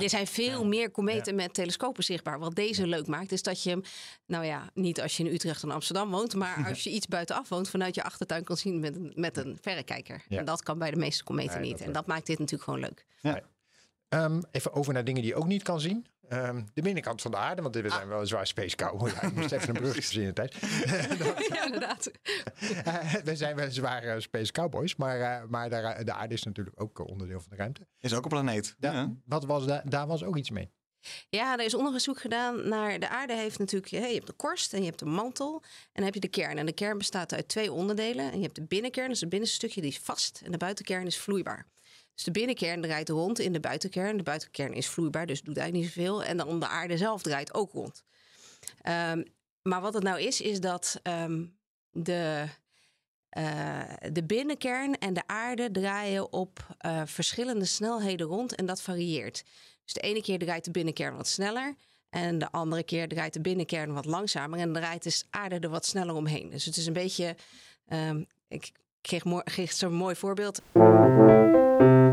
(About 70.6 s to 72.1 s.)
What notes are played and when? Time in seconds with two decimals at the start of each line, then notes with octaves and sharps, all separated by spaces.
70.76 A2 F3
71.02 C3
71.15 A2
71.28 E4
71.54 C4
71.80 C3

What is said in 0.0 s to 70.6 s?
Er zijn veel meer kometen met telescopen zichtbaar. Wat deze leuk maakt, is dat je hem, nou ja, niet als je in Utrecht en Amsterdam woont, maar als je iets buitenaf woont, vanuit je achtertuin kan zien met een, met een verrekijker. Ja. En dat kan bij de meeste kometen Nee, niet. dat en dat maakt dit natuurlijk gewoon leuk. Ehm, even over naar dingen die je ook niet kan zien. Ehm, de binnenkant van de aarde, want we zijn wel een zwaar space cowboy. Ja, ik moest even een brugje verzinnen tijd. ja, inderdaad. we zijn wel zwaar eh, space cowboys, maar, eh, maar daar, de aarde is natuurlijk ook eh, onderdeel van de ruimte. Is ook een planeet. Daar, Ja. wat was da- daar was ook iets mee. Ja, er is onderzoek gedaan naar de aarde heeft natuurlijk, je hebt de korst en je hebt de mantel en dan heb je de kern. En de kern bestaat uit twee onderdelen. En je hebt de binnenkern, dus het binnenste stukje die is vast en de buitenkern is vloeibaar. Dus de binnenkern draait rond in de buitenkern. De buitenkern is vloeibaar, dus doet eigenlijk niet zoveel. En dan de aarde zelf draait ook rond. Ehm, maar wat het nou is, is dat ehm, de, eh, de binnenkern en de aarde draaien op eh, verschillende snelheden rond en dat varieert. Dus de ene keer draait de binnenkern wat sneller en de andere keer draait de binnenkern wat langzamer en draait de aarde er wat sneller omheen. Dus het is een beetje, ehm, ik kreeg, kreeg zo'n mooi voorbeeld.